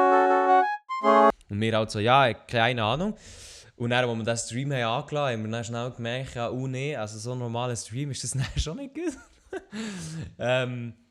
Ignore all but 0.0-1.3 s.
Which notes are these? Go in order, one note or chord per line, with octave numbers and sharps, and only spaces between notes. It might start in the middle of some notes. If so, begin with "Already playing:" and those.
Already playing: C#4 F#4
A4
A4
F#5
G#5
C6
A3 C#4 G#4 C6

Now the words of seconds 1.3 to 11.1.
Und wir halt so, ja, keine Ahnung. Und dann, als wir den Stream haben angelassen haben, haben wir dann schnell gemerkt, ja, oh nee, also so ein normaler Stream ist das dann schon nicht gut. ähm,